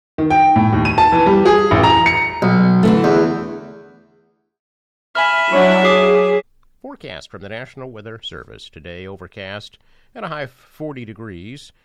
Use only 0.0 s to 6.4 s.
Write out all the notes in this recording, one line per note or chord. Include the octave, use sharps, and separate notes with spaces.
D#3
G5
A2
D#2
D#7
A5
E3
G3
G#4
A1
A#5
C#7
B1
D3 E3 A3
E2
E5 G#5 B5 F6
F#3 D4 E4 C#5
G#4 D6 D#6 C7